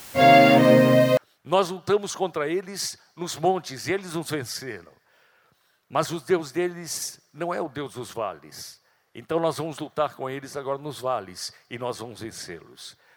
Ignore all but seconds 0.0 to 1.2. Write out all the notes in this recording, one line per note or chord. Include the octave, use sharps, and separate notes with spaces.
C3 D#3 A#3 C#5 F5
C5 D#5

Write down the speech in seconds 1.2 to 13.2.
Nós lutamos contra eles nos montes e eles nos venceram. Mas o Deus deles não é o Deus dos vales. Então nós vamos lutar com eles agora nos vales e nós vamos vencê-los.